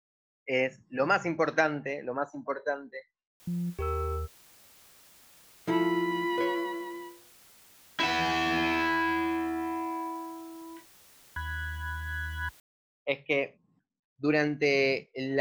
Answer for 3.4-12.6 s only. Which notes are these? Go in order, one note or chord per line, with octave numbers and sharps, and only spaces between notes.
F3
D#2 G4 A#4 E6
F3 E4 F4 A4 B5
B4 C#5
E4 F#5
D#2 B5 F#6 G#6